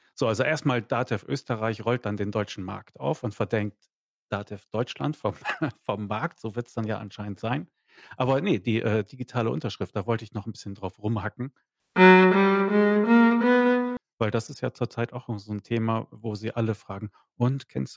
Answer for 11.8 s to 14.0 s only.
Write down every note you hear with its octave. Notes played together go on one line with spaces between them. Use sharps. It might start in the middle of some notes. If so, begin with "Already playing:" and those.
F#3
G3
G#3
A#3
B3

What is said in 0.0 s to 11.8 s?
So, also erstmal Datev Österreich rollt dann den deutschen Markt auf und verdenkt Datev Deutschland vom, vom Markt. So wird es dann ja anscheinend sein. Aber nee, die äh, digitale Unterschrift, da wollte ich noch ein bisschen drauf rumhacken.